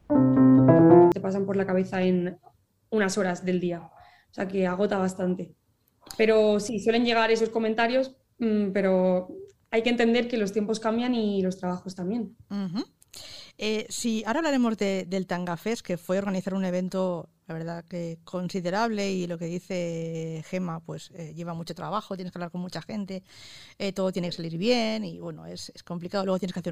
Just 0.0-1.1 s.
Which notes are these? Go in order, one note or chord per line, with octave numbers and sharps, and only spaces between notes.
D4
C3 C4
C3 C4
C3 C4
E3 E4
E3 E4
F3 F4